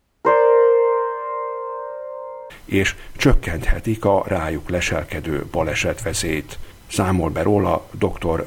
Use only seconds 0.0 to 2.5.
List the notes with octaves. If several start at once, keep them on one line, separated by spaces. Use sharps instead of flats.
A#4 C5 D5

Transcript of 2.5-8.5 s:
és csökkenthetik a rájuk leselkedő balesetveszélyt. Számol be róla dr.